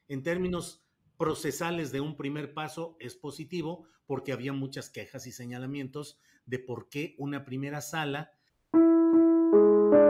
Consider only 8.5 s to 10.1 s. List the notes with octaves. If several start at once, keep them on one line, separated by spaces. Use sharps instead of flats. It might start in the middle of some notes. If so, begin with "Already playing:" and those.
E4
E4
G#3
D4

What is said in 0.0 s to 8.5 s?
en términos procesales de un primer paso es positivo porque había muchas quejas y señalamientos de por qué una primera sala